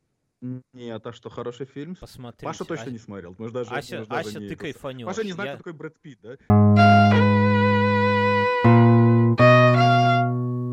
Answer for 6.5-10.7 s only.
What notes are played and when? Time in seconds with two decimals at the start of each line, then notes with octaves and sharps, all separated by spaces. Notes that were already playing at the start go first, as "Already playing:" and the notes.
Already playing: G#2
6.77 F5
7.15 B4
8.64 A#2
9.39 B2 D#5
9.77 F5